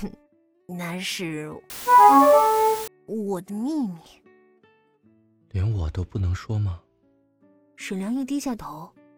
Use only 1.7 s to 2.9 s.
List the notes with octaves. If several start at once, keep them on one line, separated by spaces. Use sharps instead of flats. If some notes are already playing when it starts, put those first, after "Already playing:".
B4
G#4
C#4
D5
A4